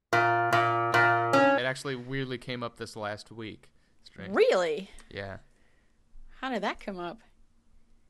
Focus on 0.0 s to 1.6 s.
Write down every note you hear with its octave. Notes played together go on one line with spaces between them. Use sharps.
A#2
A#2
A#2
C#4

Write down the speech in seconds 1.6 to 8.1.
It actually weirdly came up this last week. Strange. Really? Yeah. How did that come up?